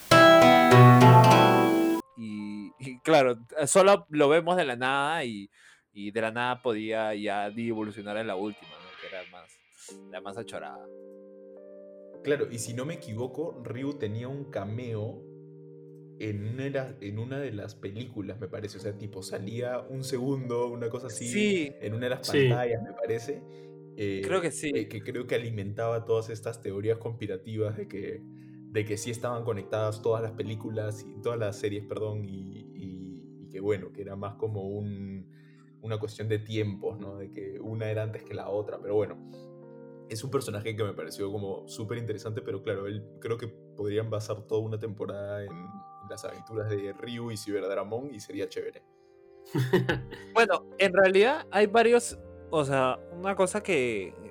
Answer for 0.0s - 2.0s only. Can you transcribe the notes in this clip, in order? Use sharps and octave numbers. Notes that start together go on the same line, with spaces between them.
E3 G3 E4
B3
B2
B2 F3 A3
C4
G3 B3 E4